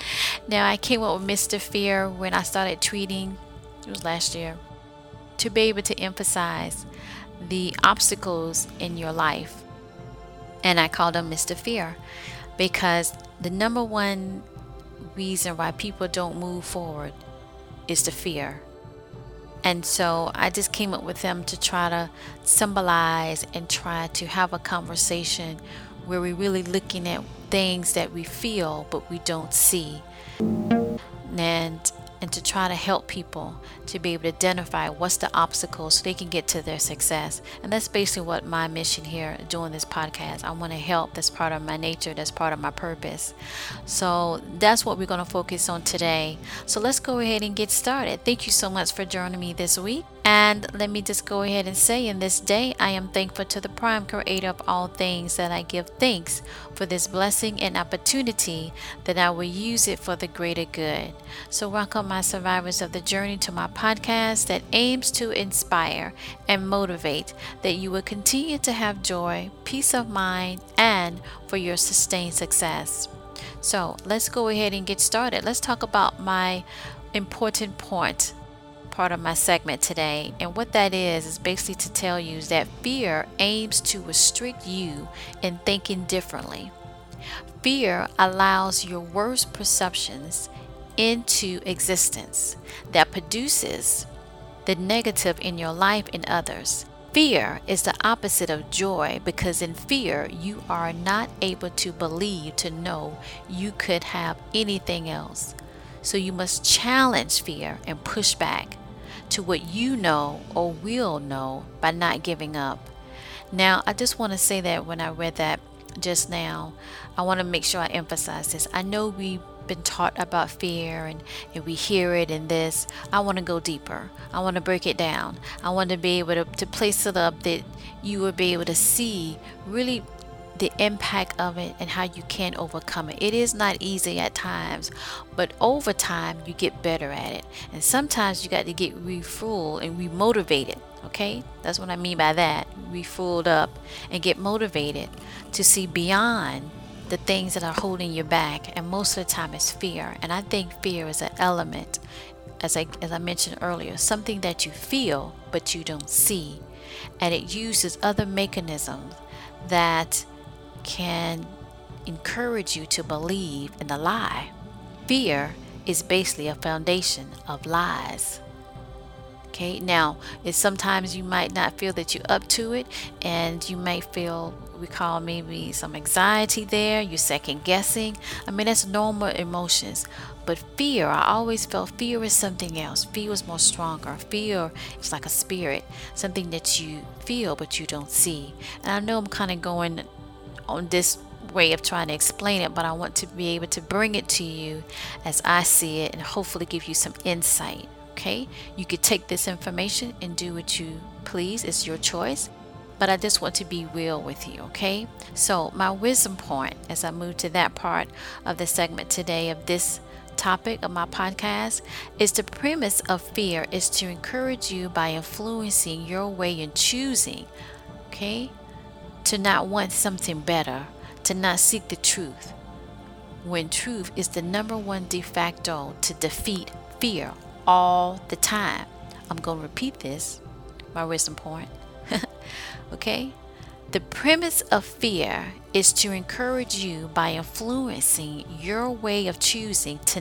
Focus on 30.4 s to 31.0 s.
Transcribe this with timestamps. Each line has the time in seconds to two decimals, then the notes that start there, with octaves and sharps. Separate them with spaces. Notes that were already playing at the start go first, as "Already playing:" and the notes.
Already playing: A1 G#2 F3 A3
30.71 A#3